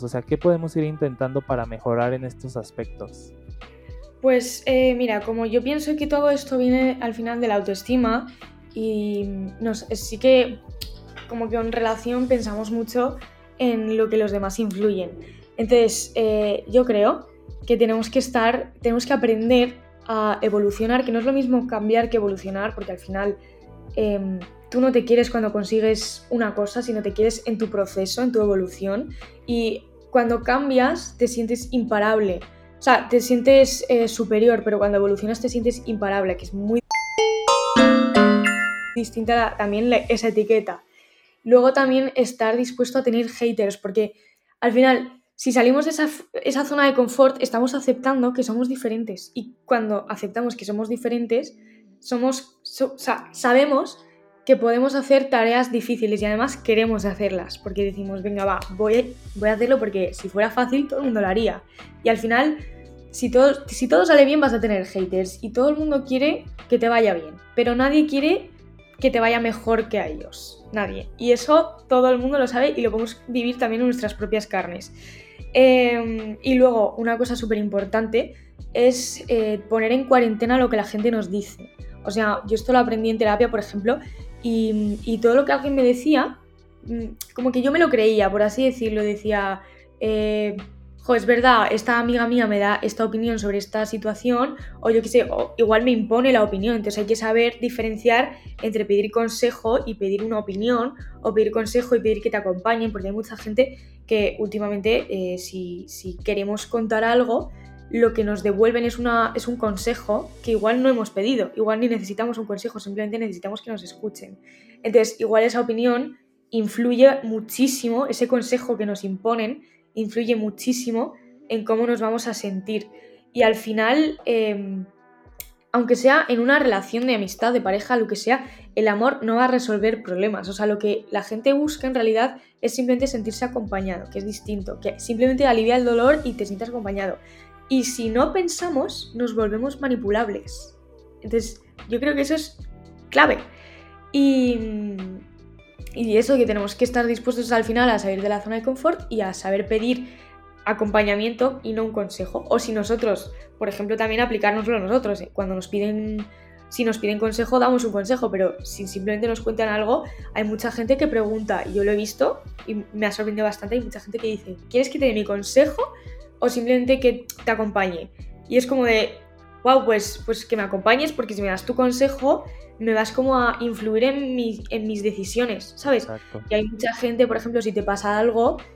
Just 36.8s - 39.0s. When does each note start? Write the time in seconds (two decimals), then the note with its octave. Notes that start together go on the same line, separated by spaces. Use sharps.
36.91 A5 C7
37.18 A4 G#5
37.48 B4 C#5 A#5 C6 D#6 E6
37.76 A#3 C4 D4 C5 E5
38.14 G#3 B3 G#4 D5 F5 B6
38.44 F6 A6 B6 C7 E7 F7